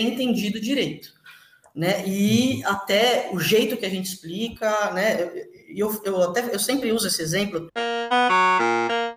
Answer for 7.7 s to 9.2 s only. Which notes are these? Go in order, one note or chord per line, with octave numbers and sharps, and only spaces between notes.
A#3
B3
F#3
A#2
A#3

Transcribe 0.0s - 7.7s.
entendido direito. né? E até o jeito que a gente explica, né? Eu, eu até eu sempre uso esse exemplo.